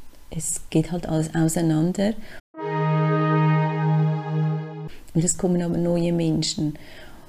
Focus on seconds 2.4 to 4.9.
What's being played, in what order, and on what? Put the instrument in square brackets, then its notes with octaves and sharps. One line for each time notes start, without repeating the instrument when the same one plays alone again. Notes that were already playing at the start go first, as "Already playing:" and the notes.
[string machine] D#3 G#4 [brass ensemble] D#4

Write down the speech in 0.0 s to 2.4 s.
es geht halt alles auseinander